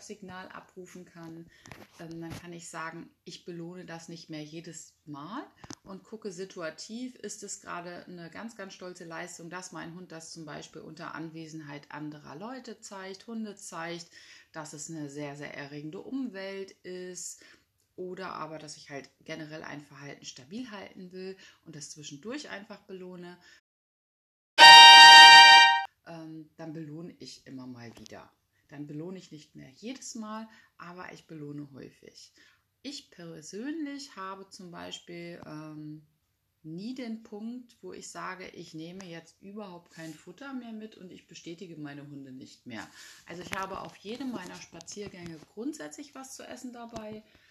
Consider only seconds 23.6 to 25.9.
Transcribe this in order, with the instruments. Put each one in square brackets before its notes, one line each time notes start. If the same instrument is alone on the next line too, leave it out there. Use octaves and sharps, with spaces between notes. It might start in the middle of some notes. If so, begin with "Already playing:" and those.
[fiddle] G5 A#5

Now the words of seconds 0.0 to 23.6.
Signal abrufen kann, ähm, dann kann ich sagen, ich belohne das nicht mehr jedes Mal und gucke situativ, ist es gerade eine ganz, ganz stolze Leistung, dass mein Hund das zum Beispiel unter Anwesenheit anderer Leute zeigt, Hunde zeigt, dass es eine sehr, sehr erregende Umwelt ist oder aber, dass ich halt generell ein Verhalten stabil halten will und das zwischendurch einfach belohne